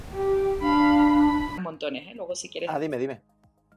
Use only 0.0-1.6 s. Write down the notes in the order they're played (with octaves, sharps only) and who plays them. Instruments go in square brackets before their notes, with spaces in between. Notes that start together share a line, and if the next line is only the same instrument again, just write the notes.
[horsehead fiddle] G4
[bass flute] D4 [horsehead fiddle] F5 B5
[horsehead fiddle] B5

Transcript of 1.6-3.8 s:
un montón, ¿eh? Luego si quieres... Ah, dime, dime.